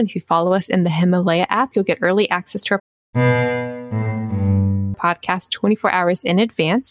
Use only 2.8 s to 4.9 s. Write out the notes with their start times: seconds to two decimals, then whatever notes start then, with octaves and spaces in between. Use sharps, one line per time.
3.16 B2
3.91 A2
4.30 G2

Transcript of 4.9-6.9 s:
podcast 24 hours in advance.